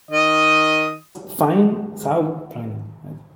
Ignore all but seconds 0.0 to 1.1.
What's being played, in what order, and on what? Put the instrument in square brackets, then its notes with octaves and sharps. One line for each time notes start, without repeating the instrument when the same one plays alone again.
[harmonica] D#3 D#5 D#6